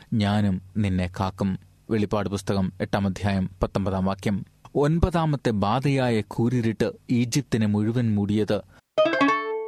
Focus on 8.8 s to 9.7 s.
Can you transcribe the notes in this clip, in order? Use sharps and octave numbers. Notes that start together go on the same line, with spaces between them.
D#5
E4
C5
C#4
A4